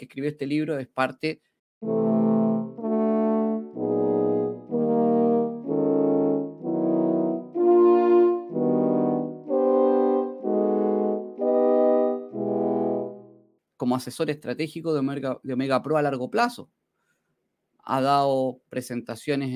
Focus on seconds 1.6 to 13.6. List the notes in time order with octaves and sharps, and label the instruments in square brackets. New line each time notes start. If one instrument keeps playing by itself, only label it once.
[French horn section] C3 E3 A3
A3 D4 F#4
A#2 F#3 B3 D#4 G#4
D#3 G3 A#3
D#3 G#3 C#4 F4 A4
D#3 F#3 B3 E4
A#3 D4 F4
D#3 G3 B3 D4 F#4
B3 D4 G4 C5
G#3 B3 D#4 F#4 A4
B3 D#4 G4 B4 D#5
B2 G#3 B3 E4 G4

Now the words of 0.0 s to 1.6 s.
que escribió este libro, es parte